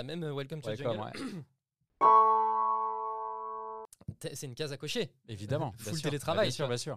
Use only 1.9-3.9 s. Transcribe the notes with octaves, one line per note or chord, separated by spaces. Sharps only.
A3 B5 C#6